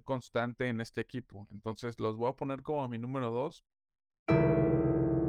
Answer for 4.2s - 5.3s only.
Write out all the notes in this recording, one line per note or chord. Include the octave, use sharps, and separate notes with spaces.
F1 C#2 D#3 E4 E5 D7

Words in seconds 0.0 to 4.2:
constante en este equipo. Entonces los voy a poner como mi número dos.